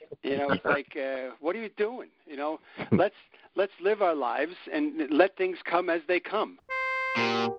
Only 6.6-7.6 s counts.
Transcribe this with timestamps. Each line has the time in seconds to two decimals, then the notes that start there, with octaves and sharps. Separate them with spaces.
6.70 C5
7.17 A#2 F#4 G4 A#4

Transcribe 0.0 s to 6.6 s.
You know, it's like, uh, what are you doing? You know, let's let's live our lives and let things come as they come.